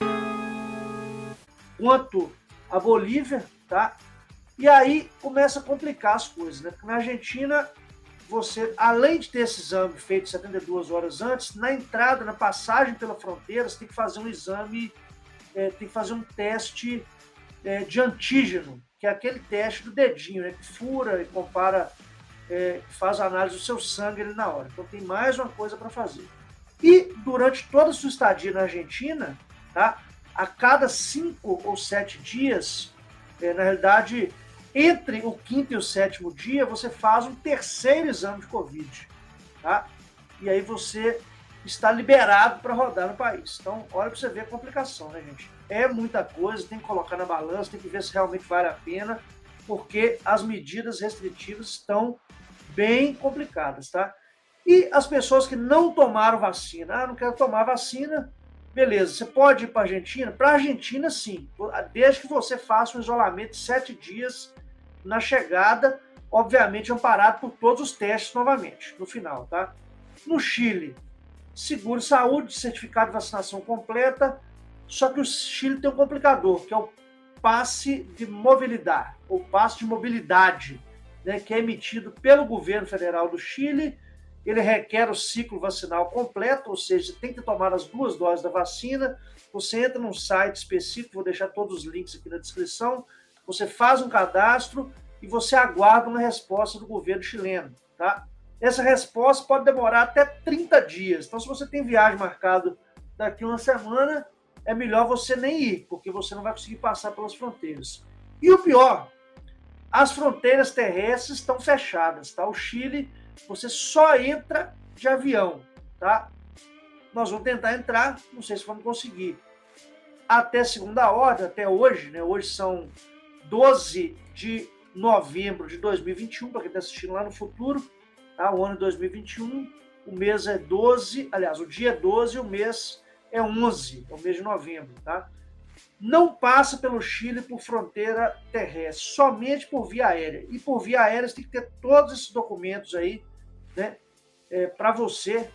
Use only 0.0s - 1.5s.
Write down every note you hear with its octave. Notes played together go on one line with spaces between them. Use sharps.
C3 A3 G#4 D#6 G#6